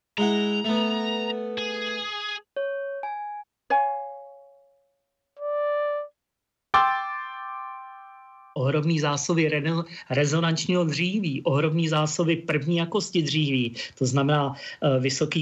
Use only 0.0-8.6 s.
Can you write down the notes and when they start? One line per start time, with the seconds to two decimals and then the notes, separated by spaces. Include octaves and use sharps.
0.18 G#3 E4 F#5 A#5
0.64 A3 B3
1.58 G#4
2.57 C#5
3.03 G#5
3.70 C#5 F5 G#5
5.39 D5
6.74 G5 C6 D6 E6 A6